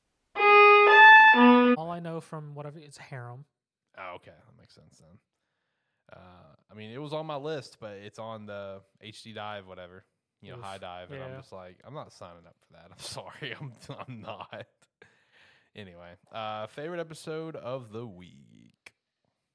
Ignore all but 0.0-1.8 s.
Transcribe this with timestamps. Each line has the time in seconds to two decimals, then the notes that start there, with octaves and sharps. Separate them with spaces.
0.38 G#4
0.89 A5
1.36 B3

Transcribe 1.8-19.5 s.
all I know from whatever it's harem. Oh, okay, that makes sense then. Uh, I mean, it was on my list, but it's on the HIDIVE, whatever, you know, Oof, HIDIVE, and I'm just like, I'm not signing up for that. I'm sorry, I'm I'm not. Anyway, uh, favorite episode of the week.